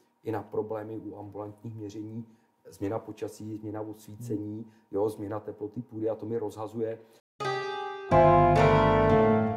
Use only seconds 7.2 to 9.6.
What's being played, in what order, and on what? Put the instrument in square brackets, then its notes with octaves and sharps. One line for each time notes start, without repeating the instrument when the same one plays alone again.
[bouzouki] G4 G#4
[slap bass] G1 D#3 B3 [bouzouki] E4 [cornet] F4 [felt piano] C5 G#5 C6
[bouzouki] D3 G3 A#4 [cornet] A3
[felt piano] A2 F5 [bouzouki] A#3